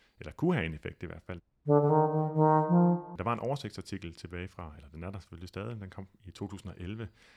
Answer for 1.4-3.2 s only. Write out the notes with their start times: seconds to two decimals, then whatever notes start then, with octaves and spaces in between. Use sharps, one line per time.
1.66 D3
1.82 D3
1.89 D#3
2.11 D#3
2.34 D#3
2.68 F3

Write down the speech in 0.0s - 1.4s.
eller kunne have en effekt i hvert fald.